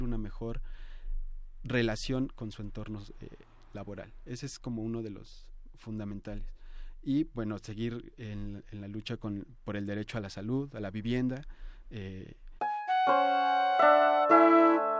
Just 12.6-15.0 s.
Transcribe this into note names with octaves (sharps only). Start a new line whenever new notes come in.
G#5
F#5
C#4 C5
D4 E5
A3 E4 E5 G#5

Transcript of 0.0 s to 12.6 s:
una mejor relación con su entorno eh, laboral. Ese es como uno de los fundamentales. Y bueno, seguir en, la lucha por el derecho a la salud, a la vivienda eh,